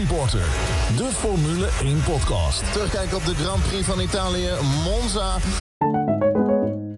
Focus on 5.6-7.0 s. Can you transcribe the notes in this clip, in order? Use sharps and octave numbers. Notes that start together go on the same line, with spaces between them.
D3 A3 A5
F#5
G#2 E5
C#5
G#3 B3 B4
C#5
G#2